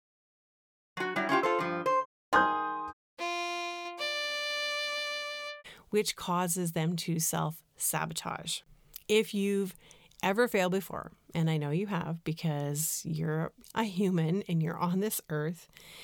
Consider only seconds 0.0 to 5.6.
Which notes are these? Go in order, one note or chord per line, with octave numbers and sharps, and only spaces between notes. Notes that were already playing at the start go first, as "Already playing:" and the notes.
F#3 F#4
F#3 G3 E4
C#4 E4 F4 G4
F4 A4 C5
G2 F3
C5
D#3 G#4 C6 D#6 G6
F4
D5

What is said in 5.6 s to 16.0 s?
which causes them to self sabotage. If you've ever failed before, and I know you have because you're a human and you're on this earth,